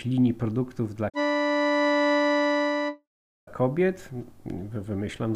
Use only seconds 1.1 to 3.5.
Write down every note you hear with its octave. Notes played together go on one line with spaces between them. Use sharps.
D4 B5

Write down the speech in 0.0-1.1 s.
linii produktów dla